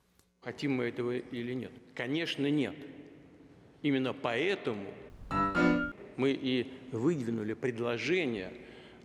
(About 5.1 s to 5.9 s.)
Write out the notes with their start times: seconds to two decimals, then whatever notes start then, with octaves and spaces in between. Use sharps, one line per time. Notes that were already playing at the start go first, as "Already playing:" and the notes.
5.31 G2 E6
5.55 F3 B3 D4 F6